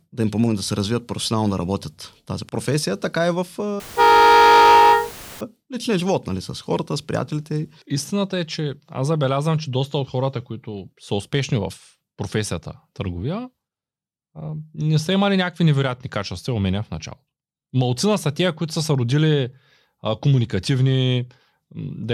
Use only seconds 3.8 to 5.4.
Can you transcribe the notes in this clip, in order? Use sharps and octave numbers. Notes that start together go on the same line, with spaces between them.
G#4 A#4